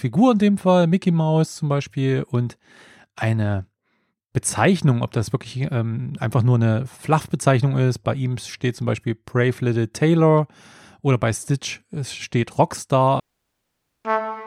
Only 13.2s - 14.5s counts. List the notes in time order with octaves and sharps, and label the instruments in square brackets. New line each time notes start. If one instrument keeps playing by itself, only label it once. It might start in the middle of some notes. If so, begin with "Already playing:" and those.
[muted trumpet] A3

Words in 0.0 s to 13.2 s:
Figur in dem Fall, Mickey Mouse zum Beispiel, und eine Bezeichnung, ob das wirklich ähm, einfach nur eine Fluff-Bezeichnung ist. Bei ihm steht zum Beispiel Brave Little Taylor oder bei Stitch steht Rockstar.